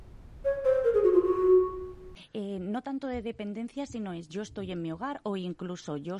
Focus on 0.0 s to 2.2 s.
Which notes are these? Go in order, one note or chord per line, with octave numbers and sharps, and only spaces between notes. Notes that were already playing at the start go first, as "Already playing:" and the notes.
C#5
C5
A#4
G#4
F#4
F4
F#4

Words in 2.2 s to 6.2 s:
Eh, no tanto de dependencia, sino es yo estoy en mi hogar o incluso yo